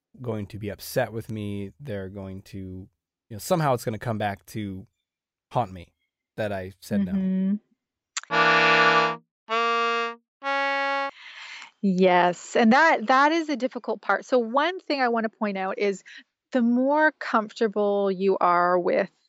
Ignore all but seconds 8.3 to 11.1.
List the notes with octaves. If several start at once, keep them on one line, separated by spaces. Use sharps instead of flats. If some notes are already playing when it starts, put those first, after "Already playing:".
E3 A#3 D4
A#3
C#4